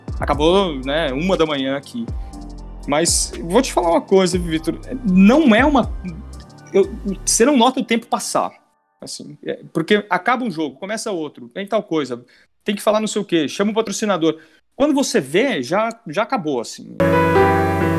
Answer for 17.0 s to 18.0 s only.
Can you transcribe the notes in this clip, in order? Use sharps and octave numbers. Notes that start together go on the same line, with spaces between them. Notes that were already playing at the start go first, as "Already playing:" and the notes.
Already playing: F#2 E3 C#5
B4
F#2 E3 G4
E3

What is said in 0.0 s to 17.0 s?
acabou, né, uma da manhã aqui. Mas vou te falar uma coisa, Vitor, não é uma. Eu, você não nota o tempo passar. Assim, é, porque acaba um jogo, começa outro, tem tal coisa, tem que falar não sei o quê, chama o patrocinador. Quando você vê, já, já acabou, assim.